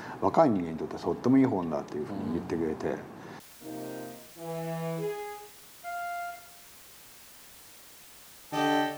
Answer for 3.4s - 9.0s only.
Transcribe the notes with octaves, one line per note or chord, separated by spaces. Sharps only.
C3 F3 A#3 D#4
E3
G#4
F5
D3 G4 A4 D#5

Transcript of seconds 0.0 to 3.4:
若い人間にとってはとってもいい本だっていうふうに言ってくれて、